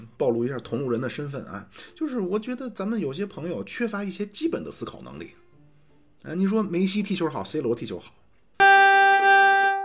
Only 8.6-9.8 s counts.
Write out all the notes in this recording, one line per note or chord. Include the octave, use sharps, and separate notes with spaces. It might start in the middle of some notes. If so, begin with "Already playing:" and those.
Already playing: G4
G4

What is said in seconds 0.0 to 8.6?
暴露一下同路人的身份啊！就是我觉得咱们有些朋友缺乏一些基本的思考能力。啊，你说梅西踢球好，C 罗踢球好，